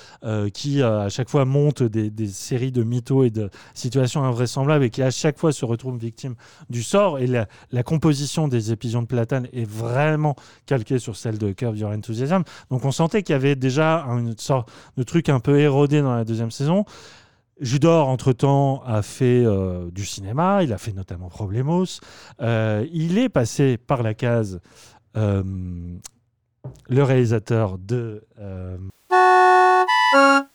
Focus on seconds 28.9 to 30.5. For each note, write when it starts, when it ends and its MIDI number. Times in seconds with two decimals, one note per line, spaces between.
29.12 29.82 66
29.12 29.82 81
29.88 30.13 81
29.88 30.13 83
30.14 30.37 61
30.14 30.37 73
30.14 30.37 89